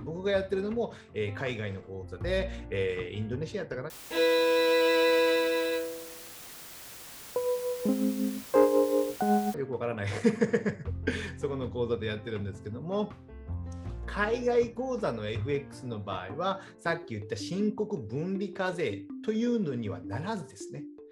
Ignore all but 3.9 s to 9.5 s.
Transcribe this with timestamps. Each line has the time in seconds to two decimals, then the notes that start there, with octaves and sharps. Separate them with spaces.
4.12 E4 B4
7.36 B4
7.85 G#3 C4
8.54 D4 G#4 A#4 C5
9.21 G#3 F#5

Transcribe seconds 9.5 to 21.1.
よくわからない。そこの口座でやってるんですけども、海外口座の FX の場合は、さっき言った申告分離課税というのにはならずですね。